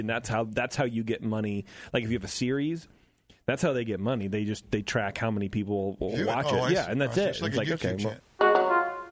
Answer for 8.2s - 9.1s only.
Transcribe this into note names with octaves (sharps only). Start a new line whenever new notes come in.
G#3 F#4
F#3
F4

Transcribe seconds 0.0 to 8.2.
and that's how that's how you get money. Like if you have a series. That's how they get money. They just they track how many people will View watch Oh, I it. Yeah, and oh, that's I see. it. It's like It's like, okay, well.